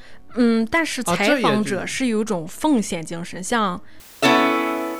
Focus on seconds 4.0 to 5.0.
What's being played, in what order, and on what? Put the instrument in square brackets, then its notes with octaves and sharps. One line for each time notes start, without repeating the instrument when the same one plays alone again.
[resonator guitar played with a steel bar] B3 C#4 E4 A4 E5